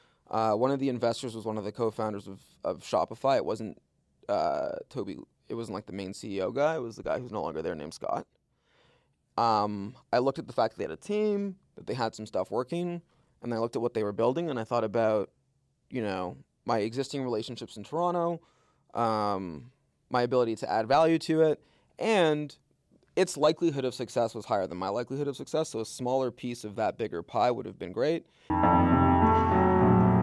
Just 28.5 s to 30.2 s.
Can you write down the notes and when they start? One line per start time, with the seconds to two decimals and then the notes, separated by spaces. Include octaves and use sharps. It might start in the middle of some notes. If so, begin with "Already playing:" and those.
Already playing: F2 D#3
28.63 F2
28.92 C3
29.22 A3
29.51 F#3
29.81 A#1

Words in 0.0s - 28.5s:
Uh, one of the investors was one of the co founders of, of Shopify. It wasn't uh, Tobi, it wasn't like the main CEO guy, it was the guy who's no longer there named Scott. Um, I looked at the fact that they had a team, that they had some stuff working, and I looked at what they were building, and I thought about, you know, my existing relationships in Toronto, um, my ability to add value to it, and its likelihood of success was higher than my likelihood of success. So a smaller piece of that bigger pie would have been great,